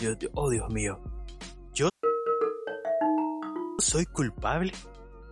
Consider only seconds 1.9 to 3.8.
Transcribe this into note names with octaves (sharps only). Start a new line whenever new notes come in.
A#4
A#4
A4
C#5
E5
D#4
A#5
D#6
F4